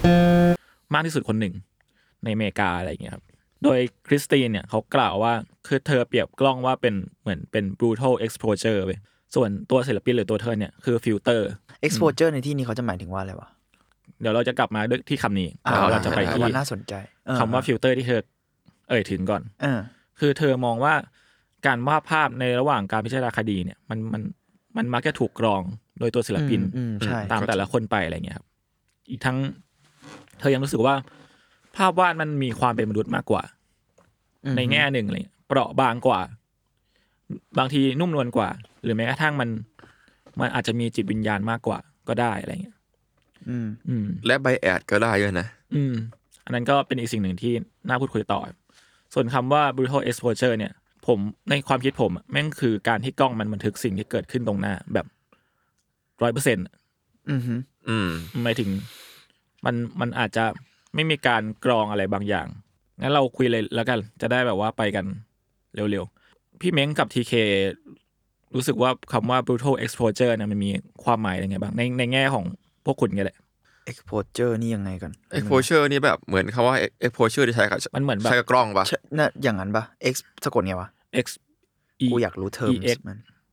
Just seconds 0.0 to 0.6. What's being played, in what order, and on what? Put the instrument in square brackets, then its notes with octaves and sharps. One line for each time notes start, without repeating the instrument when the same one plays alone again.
[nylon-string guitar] F3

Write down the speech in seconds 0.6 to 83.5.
มากที่สุดคนหนึ่งในอเมริกาอะไรอย่างเงี้ยครับโดยคริสตินเนี่ยเขากล่าวว่า คือเธอเปรียบกล้องว่าเป็นเหมือนเป็น brutal exposure ไป ส่วนตัวศิลปินหรือตัวเธอเนี่ยคือฟิลเตอร์ exposure ในที่นี้เขาจะหมายถึงว่าอะไรวะ เดี๋ยวเราจะกลับมาด้วยที่คำนี้อ่าเราจะไปที่ว่าน่าสนใจเออคำว่าฟิลเตอร์ที่เธอเอ่ยถึงก่อนเออคือเธอมองว่าการวาดภาพในระหว่างการพิจารณาคดีเนี่ย มันมันมันมักจะถูกกรองโดยตัวศิลปินอืมอืมใช่ตามแต่ละคนไปอะไรเงี้ยครับอีกทั้งเธอยังรู้สึกว่าภาพวาดมันมีความเป็นมนุษย์มากกว่าอืมในแง่หนึ่งอะไรเงี้ยเปราะบางกว่าบางทีนุ่มนวลกว่าหรือแม้กระทั่งมันมันอาจจะมีจิตวิญญาณมากกว่าก็ได้อะไรเงี้ยอืมอืมและไบแอดก็ได้ด้วยนะ อืมอันนั้นก็เป็นอีกสิ่งหนึ่งที่น่าพูดคุยต่อ ส่วนคำว่า brutal exposure เนี่ย ผมในความคิดผมอะแม่งคือการที่กล้องมันบันทึกสิ่งที่เกิดขึ้นตรงหน้าแบบร้อยเปอร์เซ็นต์อืมฮึอืมหมายถึงมันมันอาจจะไม่มีการกรองอะไรบางอย่างงั้นเราคุยเลยแล้วกัน จะได้แบบว่าไปกันเร็วๆ พี่เม้งกับทีเค รู้สึกว่าคำว่า brutal exposure เนี่ยมันมี ความหมายยังไงบ้างในในแง่ของพวกคุณกันแหละ exposure นี่ยังไงกัน exposure นี่แบบเหมือนคำว่า exposure ที่ใช้กับมันเหมือนแบบ ใช้กับกล้องปะใช่น่ะอย่างนั้นปะ x สะกดไงวะ x e กูอยากรู้เทอม ex มัน